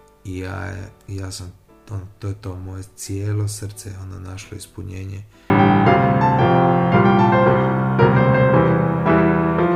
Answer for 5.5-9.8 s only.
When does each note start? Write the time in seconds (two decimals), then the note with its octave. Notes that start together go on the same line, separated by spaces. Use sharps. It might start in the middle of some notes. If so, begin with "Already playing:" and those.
Already playing: A1 G2 D3 G3
5.59 G5
5.86 D2 C3 G3 F5
6.21 A5
6.39 F1 F2 C3 G5
6.92 C2 A#2 G3 F5
7.05 G5
7.19 A5
7.32 C5
7.46 C2 C3 G3
7.98 E1 D2 C3 G3 A#4
8.16 C5
8.34 C5
8.53 E2 E3 G3
9.05 E2 E3 G3 E5
9.58 F3